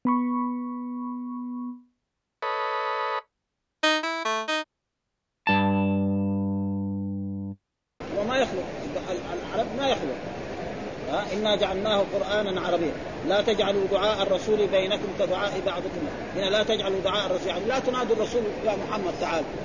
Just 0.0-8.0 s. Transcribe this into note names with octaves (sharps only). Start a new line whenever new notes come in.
B3 B5 C#6
A4 B4 C#5 D#5 B5
D#4
E4
A3
D#4
G2 A5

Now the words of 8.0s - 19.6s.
وما يخلق. العرب ما يخلق. ها إنا جعلناه قرآنا عربيا. لا تجعلوا دعاء الرسول بينكم كدعاء بعضكم. هنا لا تجعلوا دعاء الرسول يعني لا تنادوا الرسول يا محمد تعال